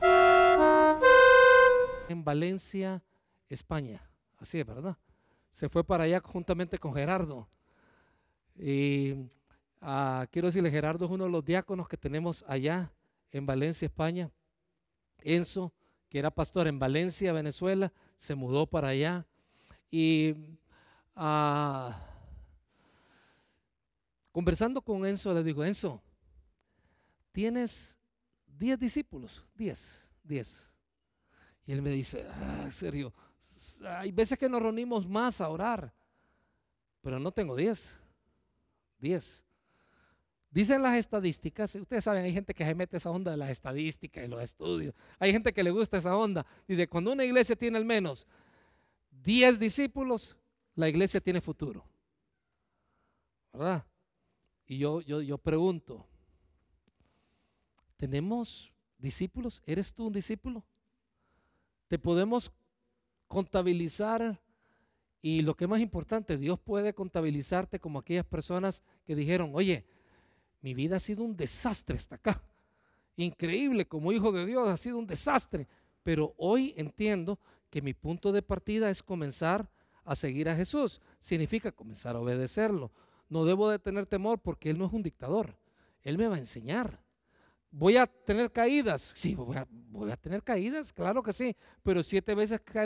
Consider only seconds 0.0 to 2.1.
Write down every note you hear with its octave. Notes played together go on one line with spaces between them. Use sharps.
F#4 E5 F5
D#4
B4 C5